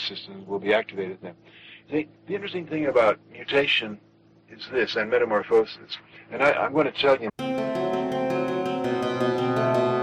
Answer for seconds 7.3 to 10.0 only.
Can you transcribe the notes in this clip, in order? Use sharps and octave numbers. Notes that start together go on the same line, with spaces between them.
C4
A3
F#3
C4
C4
F#3
F#3
C4
B2
B2
B2
C4
A3
B2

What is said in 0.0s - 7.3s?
system will be activated then. The, the interesting thing about mutation is this, and metamorphosis. And I, am going to tell you